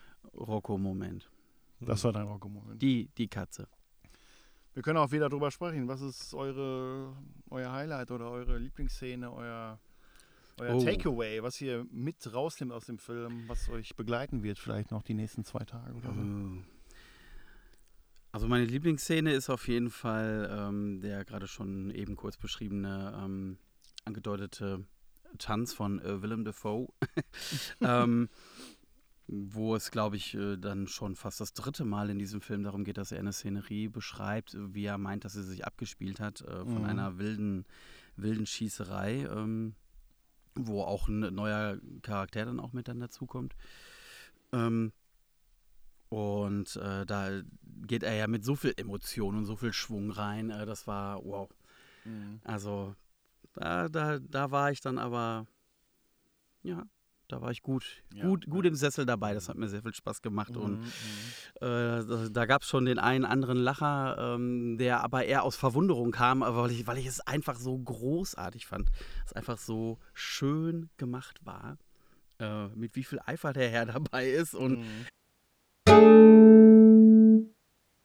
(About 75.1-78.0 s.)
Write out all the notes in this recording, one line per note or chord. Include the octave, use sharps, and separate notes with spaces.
A3 D4 G#4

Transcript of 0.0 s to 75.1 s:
Rocco-Moment. Das war dein Rocco-Moment. Die, die Katze. Wir können auch wieder drüber sprechen. Was ist eure, euer Highlight oder eure Lieblingsszene, euer, euer Oh. Takeaway, was ihr mit rausnimmt aus dem Film, was euch begleiten wird, vielleicht noch die nächsten zwei Tage oder so? Also meine Lieblingsszene ist auf jeden Fall ähm, der gerade schon eben kurz beschriebene, ähm, angedeutete Tanz von äh, Willem Dafoe. ähm, wo es, glaube ich, äh, dann schon fast das dritte Mal in diesem Film darum geht, dass er eine Szenerie beschreibt, äh, wie er meint, dass sie sich abgespielt hat, äh, von Mhm. einer wilden, wilden Schießerei, ähm, wo auch ein neuer Charakter dann auch mit dann dazukommt. Ähm, und da geht er ja mit so viel Emotion und so viel Schwung rein. Das war wow. Mhm. Also da, da, da war ich dann aber, ja, Da war ich gut, Ja. gut, gut im Sessel dabei. Das hat mir sehr viel Spaß gemacht. Und Mhm, äh, da, gab es schon den einen anderen Lacher, ähm, der aber eher aus Verwunderung kam, weil ich, weil ich es einfach so großartig fand. Es einfach so schön gemacht war. Äh, mit wie viel Eifer der Herr dabei ist. Und Mhm.